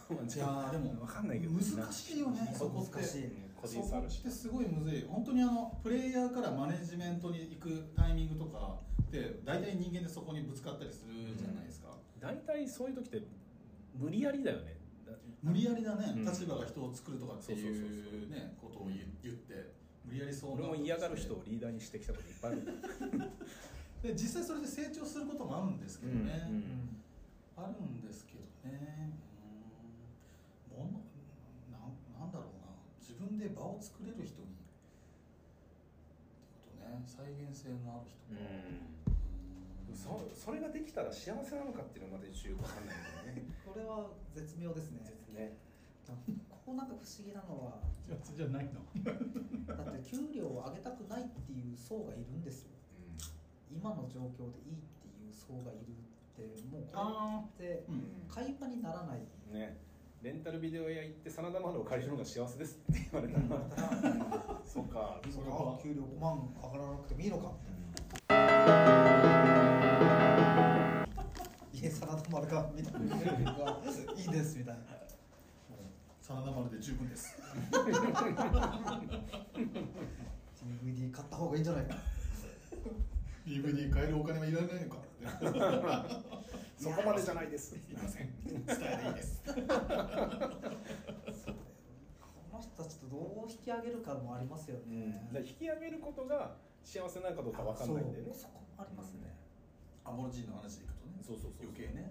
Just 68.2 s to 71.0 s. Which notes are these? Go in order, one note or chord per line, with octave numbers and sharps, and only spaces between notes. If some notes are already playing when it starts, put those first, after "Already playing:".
C#2 E5
C#2 E5
E3 D#5
C3 D#5
C#2 E5
E3
E5
C3 E5
D#5
C3
C#2 E5
E3
D#5
C#2 E5
E3
E3 F#5
E3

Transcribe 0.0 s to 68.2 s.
いやーでも分かんないけど。難しいよね。そこって。難しいうん個人差あるしてすごいむずい。本当にあのプレイヤーからマネジメントに行くタイミングとかって大体人間でそこにぶつかったりするじゃないですか、大体そういう時って無理やりだよね。だ無理やりだね、うん。立場が人を作るとかってそうそうそういう。ねことを言言って無理やりそう俺も嫌がる人ををリーダーにしてきたこといっぱいあるで実際それで成長することもあるんですけどね、うんうんあるんですけどね。うん。ものなんなんだろうな。自分で場を作れる人にってことね。再現性のある人か、うん。そそれができたら幸せなのかっていうのはまた一応よく分かんないんだよね。これは絶妙ですね。ねここなんか不思議なのは。じゃじゃないの？だって給料を上げたくないっていう層がいるんですよ今の状況でいいっていう層がいるってもうこれってうん。会話にならない。ね。レンタルビデオ屋行って真田丸を借りるのが幸せですって言われた。らそうか。それはあ給料5万上がらなくてもいいのか